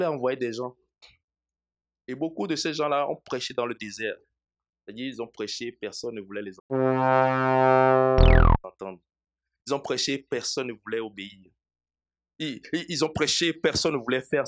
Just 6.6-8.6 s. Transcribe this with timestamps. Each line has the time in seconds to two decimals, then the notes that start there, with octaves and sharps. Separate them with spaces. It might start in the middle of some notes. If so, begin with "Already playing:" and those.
6.72 C3
8.18 E1